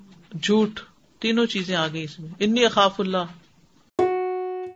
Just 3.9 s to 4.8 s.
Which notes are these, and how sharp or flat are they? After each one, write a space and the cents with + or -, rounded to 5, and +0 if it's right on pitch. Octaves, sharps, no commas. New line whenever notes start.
F#4 -10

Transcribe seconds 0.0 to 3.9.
جھوٹ، تینوں چیزیں آ گئی اس میں۔ انی اخاف اللہ۔